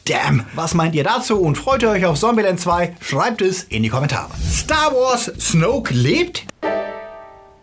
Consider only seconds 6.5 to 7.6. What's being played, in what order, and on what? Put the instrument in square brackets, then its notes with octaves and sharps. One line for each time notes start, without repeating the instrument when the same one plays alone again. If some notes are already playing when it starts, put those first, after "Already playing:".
[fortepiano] D#4 G4 A4 D5 E5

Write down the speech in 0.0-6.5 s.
Damn! Was meint ihr dazu und freut ihr euch auf Zombieland 2? Schreibt es in die Kommentare. Star Wars Snoke lebt?